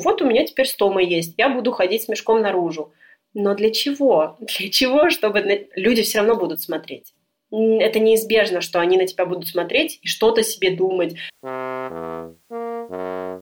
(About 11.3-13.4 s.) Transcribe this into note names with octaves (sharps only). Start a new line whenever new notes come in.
C3
E2
A#3
F#2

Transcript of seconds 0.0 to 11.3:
Вот у меня теперь стома есть, я буду ходить с мешком наружу. Но для чего? Для чего? Чтобы люди все равно будут смотреть это неизбежно, что они на тебя будут смотреть и что-то себе думать,